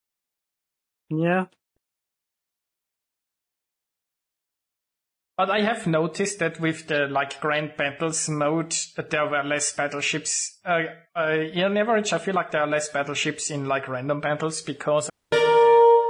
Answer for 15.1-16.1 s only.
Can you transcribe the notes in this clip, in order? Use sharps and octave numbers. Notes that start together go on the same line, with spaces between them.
A#4 D5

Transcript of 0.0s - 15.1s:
Yeah. But I have noticed that with the like grand battles mode, there were less battleships. Uh, uh, in average, I feel like there are less battleships in like random battles because